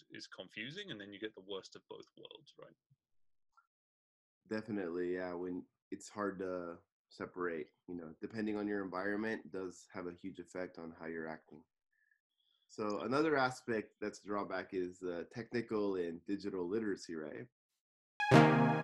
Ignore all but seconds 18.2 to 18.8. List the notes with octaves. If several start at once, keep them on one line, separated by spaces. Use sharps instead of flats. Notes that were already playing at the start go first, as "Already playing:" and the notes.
Already playing: G#5
C3 D#3 A#3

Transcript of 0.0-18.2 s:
is confusing, and then you get the worst of both worlds, right? Definitely, yeah. When it's hard to separate, you know, depending on your environment, does have a huge effect on how you're acting. So another aspect that's a drawback is uh, technical and digital literacy, right?